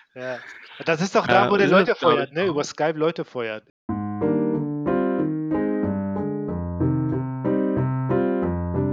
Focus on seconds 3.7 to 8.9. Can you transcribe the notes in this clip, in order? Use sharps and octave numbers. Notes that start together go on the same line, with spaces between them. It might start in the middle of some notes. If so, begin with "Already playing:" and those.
G#2
D#3 G3 A#3 D4
D3
G3 C4 F4
D#3
G#3 C4 D#4
G2
D3 G#3
F2
C3 D#3
C3
G3 C4 D#4
C3
G3 C4 F4
F2
C3 G3 D4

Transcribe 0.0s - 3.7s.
Ja. Das ist doch da, Äh, wo der ist Leute feuert, ne? Über Skype Leute feuert.